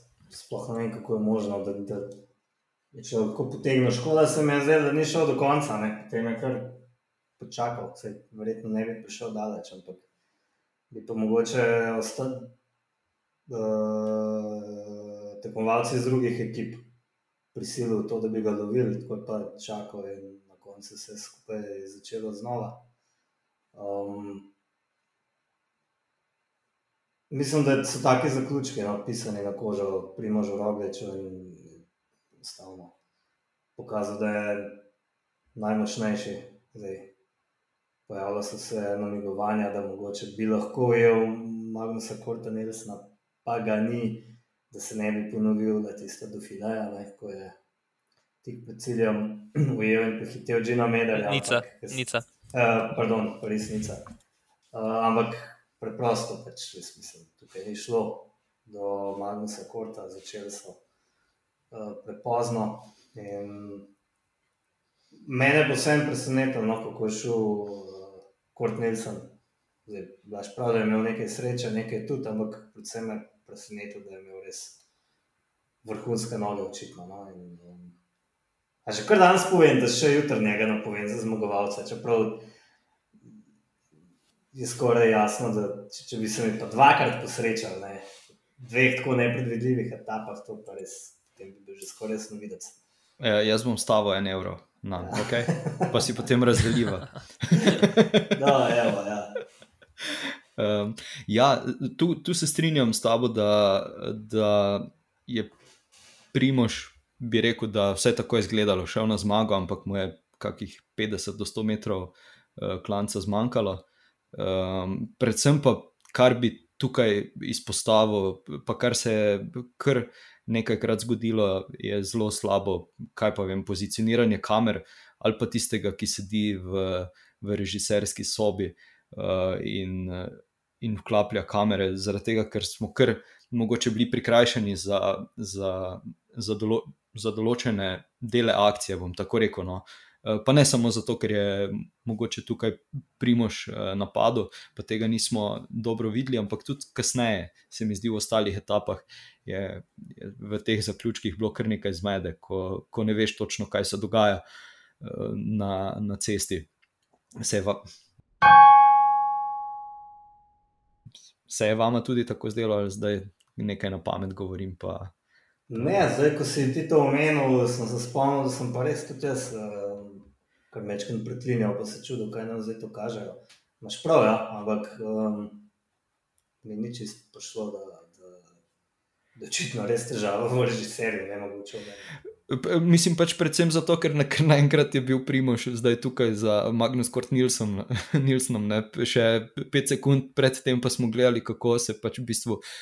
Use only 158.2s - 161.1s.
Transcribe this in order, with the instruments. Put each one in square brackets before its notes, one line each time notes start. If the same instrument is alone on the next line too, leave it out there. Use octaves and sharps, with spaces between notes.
[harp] G#5 C#6 G6